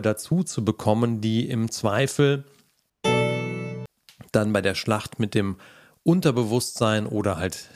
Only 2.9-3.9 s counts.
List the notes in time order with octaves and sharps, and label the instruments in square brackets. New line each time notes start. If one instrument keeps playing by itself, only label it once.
[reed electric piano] B2 F#3 [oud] E3 D4 [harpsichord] A4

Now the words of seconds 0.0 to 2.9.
dazu zu bekommen, die im Zweifel